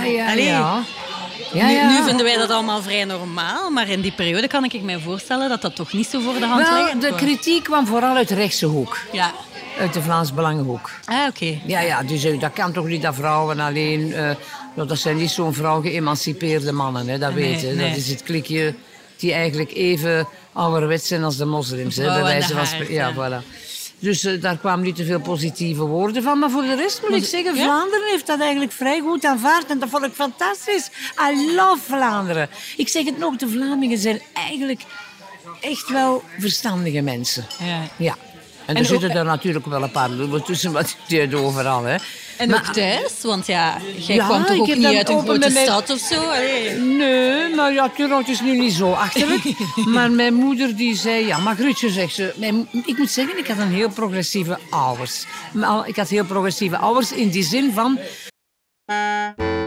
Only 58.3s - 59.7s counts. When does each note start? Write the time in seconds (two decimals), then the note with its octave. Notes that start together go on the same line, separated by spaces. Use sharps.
58.90 G#3
59.39 F2 A2